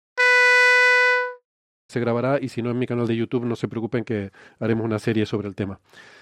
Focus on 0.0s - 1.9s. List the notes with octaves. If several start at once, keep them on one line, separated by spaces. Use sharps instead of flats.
B4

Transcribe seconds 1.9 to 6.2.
se grabará y si no en mi canal de YouTube, no se preocupen que haremos una serie sobre el tema.